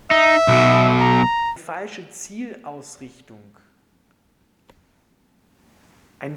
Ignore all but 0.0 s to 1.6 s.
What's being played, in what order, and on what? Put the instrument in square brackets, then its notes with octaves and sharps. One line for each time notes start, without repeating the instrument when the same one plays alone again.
[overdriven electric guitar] D#4 [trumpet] E5
[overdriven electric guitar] B1 B2
[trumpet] A#5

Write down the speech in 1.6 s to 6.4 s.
falsche Zielausrichtung einen